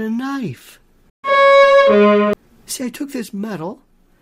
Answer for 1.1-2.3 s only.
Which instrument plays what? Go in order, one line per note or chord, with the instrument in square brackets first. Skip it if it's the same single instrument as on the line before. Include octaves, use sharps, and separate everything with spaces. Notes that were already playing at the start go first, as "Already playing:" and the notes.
[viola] C#5
G#3